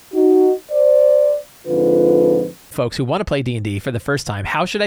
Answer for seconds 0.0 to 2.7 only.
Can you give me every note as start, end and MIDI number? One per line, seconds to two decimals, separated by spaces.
0.14 0.53 63
0.14 0.53 66
0.71 1.36 72
0.71 1.36 74
1.67 2.45 41
1.67 2.45 44
1.67 2.45 50
1.67 2.45 65
1.67 2.45 71